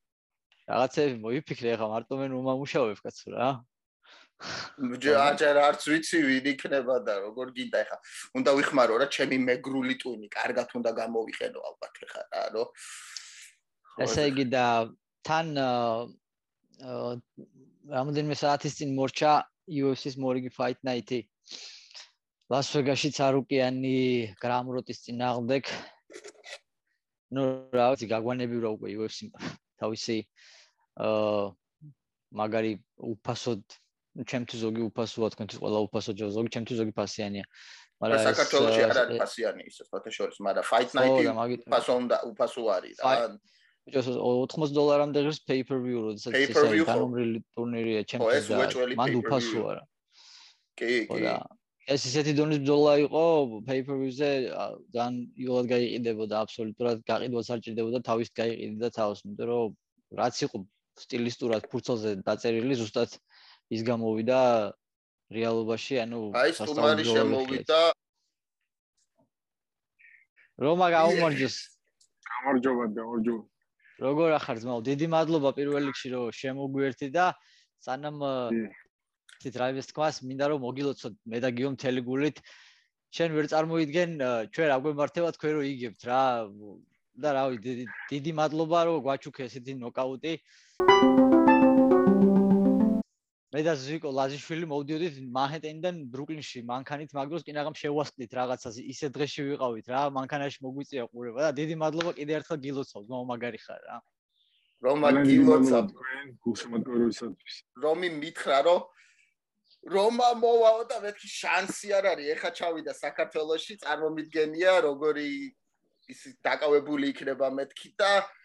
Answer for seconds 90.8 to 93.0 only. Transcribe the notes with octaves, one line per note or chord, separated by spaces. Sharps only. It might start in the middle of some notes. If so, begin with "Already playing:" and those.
Already playing: F#4
G4 B5
C4
C4
E4
C4 A5
C4
C4
F#4
G3
G3
G3
G3
C4
A3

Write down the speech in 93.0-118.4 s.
მე და ზვიკო ლაზიშვილი მოვდიოდით მანჰეტენიდან ბრუკლინში მანქანით მაგდროს კი რაღაც შევასწრით რაღაცას. ისე დღეში ვიყავით რა მანქანაში მოგვიწია ყურება და დიდი მადლობა კიდე ერთხელ გილოცავ ძმაო მაგარი ხარ რა. რომა ძალიან დიდი გილოცა მადლობა თქვენ გულშემატკივრებისათვის. რომი მითხრა რომ რომა მოვაო და მეთქი შანსი არ არის ეხა ჩავიდა საქართველოში წარმომიდგენია როგორი ის დაკავებული იქნება მეთქი და